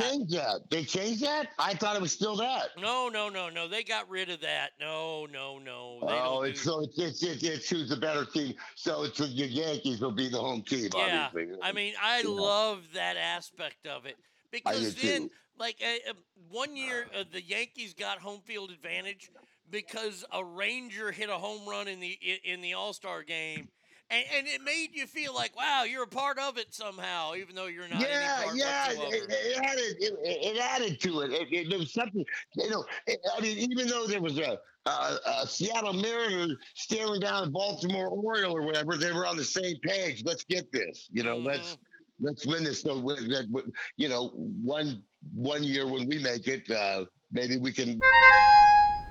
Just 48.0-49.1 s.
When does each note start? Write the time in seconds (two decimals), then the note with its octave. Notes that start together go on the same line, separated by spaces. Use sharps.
48.02 C5
48.12 A#5
48.22 C5
48.31 G#5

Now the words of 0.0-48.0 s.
changed that. They changed that. I thought it was still that. No, no, no, no. They got rid of that. No, no, no. They Oh, don't it's do- so it's it's, it's it's who's the better team. So it's the Yankees will be the home team. yeah. obviously. I mean, I love that aspect of it because do then, too. like, uh, uh, one year uh, the Yankees got home field advantage because a Ranger hit a home run in the in, in the All Star game. And, and it made you feel like, wow, you're a part of it somehow, even though you're not. yeah, yeah, it, it added it, it added to it. It, it. There was something, you know. I mean, even though there was a, a, a Seattle Mariner staring down Baltimore Oriole or whatever, they were on the same page. Let's get this, you know. Let's let's win this. So that you know, one one year when we make it, uh, maybe we can